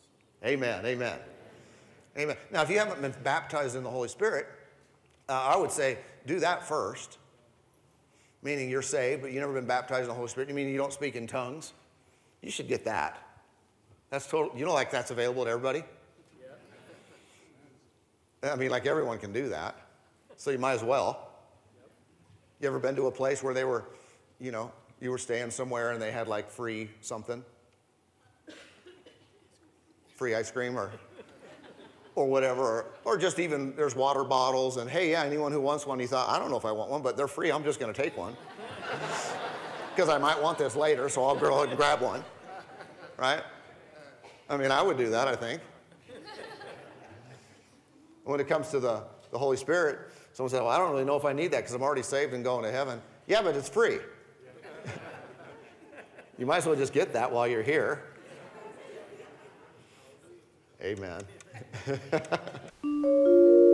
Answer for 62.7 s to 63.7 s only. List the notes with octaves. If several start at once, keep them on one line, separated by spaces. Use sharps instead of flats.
D4
C#5
F4
A#4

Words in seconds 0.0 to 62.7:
Amen. Amen. Amen. Now, if you haven't been baptized in the Holy Spirit, uh, I would say do that first. Meaning you're saved, but you've never been baptized in the Holy Spirit. You mean you don't speak in tongues? You should get that. That's total. You know, like that's available to everybody. Yeah. I mean, like everyone can do that. So you might as well. You ever been to a place where they were, you know, you were staying somewhere and they had like free something? Free ice cream or or whatever, or, or, just even there's water bottles and hey, yeah, anyone who wants one, you thought, I don't know if I want one, but they're free, I'm just gonna take one. Because I might want this later, so I'll go ahead and grab one. Right? I mean, I would do that, I think. When it comes to the, the Holy Spirit, someone said, Well, I don't really know if I need that because I'm already saved and going to heaven. Yeah, but it's free. you might as well just get that while you're here. Amen.